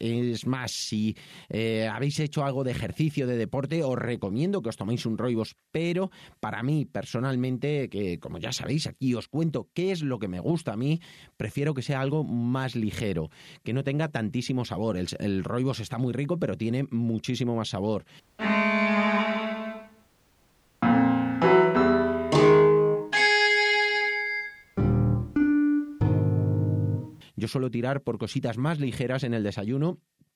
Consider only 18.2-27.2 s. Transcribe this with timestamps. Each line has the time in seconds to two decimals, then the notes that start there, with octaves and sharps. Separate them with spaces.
18.41 G#3 A3
20.82 F2 A#2
21.42 E3 F#3
21.75 E2 G3 E6
22.32 D#3 G#3
23.13 G#4 G#6 C7 C#7
24.77 D#1 A#2 D3 G3
25.36 D4
26.01 G#2 B2 D3 D#3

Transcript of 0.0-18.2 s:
Es más, si eh, habéis hecho algo de ejercicio, de deporte, os recomiendo que os toméis un roibos, pero para mí personalmente, que como ya sabéis, aquí os cuento qué es lo que me gusta a mí, prefiero que sea algo más ligero, que no tenga tantísimo sabor. El, el roibos está muy rico, pero tiene muchísimo más sabor.